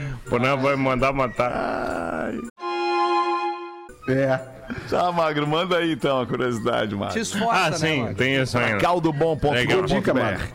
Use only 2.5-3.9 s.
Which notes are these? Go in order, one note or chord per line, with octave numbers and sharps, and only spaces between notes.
F4 G#5 C6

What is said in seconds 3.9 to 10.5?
É. Tá, Magro, manda aí então a curiosidade, Te Magro. esforça, Ah, né, sim, Magro? tem isso ainda. Caldobom.com.br Dica, Magro.